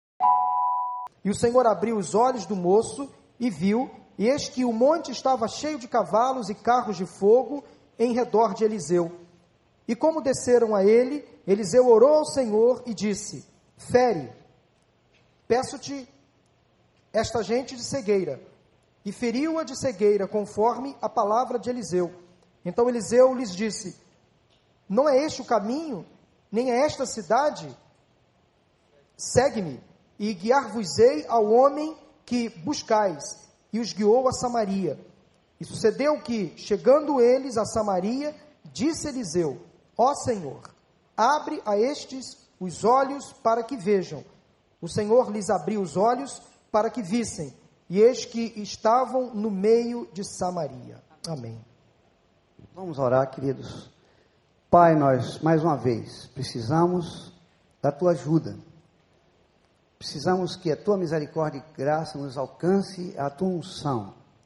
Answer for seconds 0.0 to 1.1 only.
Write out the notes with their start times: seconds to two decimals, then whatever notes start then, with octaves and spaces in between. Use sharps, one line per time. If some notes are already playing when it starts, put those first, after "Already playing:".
0.20 F#5 G#5 B5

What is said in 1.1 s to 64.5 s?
E o Senhor abriu os olhos do moço e viu, e eis que o monte estava cheio de cavalos e carros de fogo em redor de Eliseu. E como desceram a ele, Eliseu orou ao Senhor e disse: Fere, peço-te esta gente de cegueira. E feriu-a de cegueira, conforme a palavra de Eliseu. Então Eliseu lhes disse: não é este o caminho, nem é esta cidade? Segue-me, e guiar-vos-ei ao homem que buscais. E os guiou a Samaria. E sucedeu que, chegando eles a Samaria, disse Eliseu: Ó Senhor, abre a estes os olhos para que vejam. O Senhor lhes abriu os olhos para que vissem, e eis que estavam no meio de Samaria. Amém. Vamos orar, queridos. Pai, nós mais uma vez precisamos da tua ajuda. Precisamos que a tua misericórdia e graça nos alcance, a tua unção